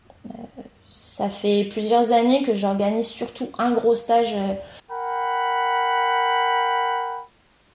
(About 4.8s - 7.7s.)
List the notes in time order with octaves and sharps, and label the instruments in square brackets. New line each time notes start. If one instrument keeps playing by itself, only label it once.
[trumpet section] A#4 F#5 G5 B5